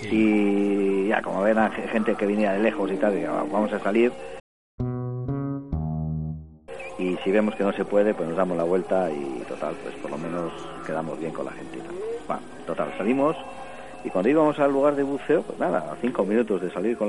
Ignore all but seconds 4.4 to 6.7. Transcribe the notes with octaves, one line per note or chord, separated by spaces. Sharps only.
B2
C#3
D#2